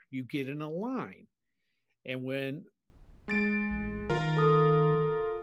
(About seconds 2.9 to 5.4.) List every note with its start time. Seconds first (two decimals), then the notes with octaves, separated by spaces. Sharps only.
3.28 G#3 A6 D7
3.70 A1
4.10 D#3 F4 A#4
4.37 A4 D#6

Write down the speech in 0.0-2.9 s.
You get in a line, and when